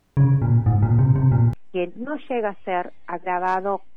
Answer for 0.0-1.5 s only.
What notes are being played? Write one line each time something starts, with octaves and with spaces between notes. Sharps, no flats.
C#3
A#2
G#2
A#2
C3
C3
A#2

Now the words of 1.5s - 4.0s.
que no llega a ser agravado